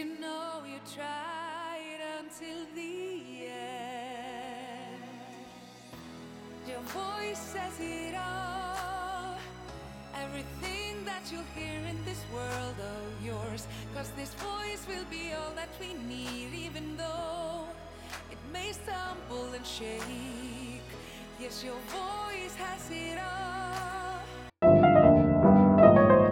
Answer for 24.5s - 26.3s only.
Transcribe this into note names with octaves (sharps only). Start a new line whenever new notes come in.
G#1 G2 D3 F3 E5
F5
D#5
F1 D#2 D3 E5
G2 D#3 G3 B3
E5
A#1 G#2 D#3 D#5
C#5
C5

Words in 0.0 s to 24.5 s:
know you tried until the end. Your voice says it all. Everything that you'll hear in this world of yours. Cause this voice will be all that we need, even though it may stumble and shake. Yes, your voice has it all.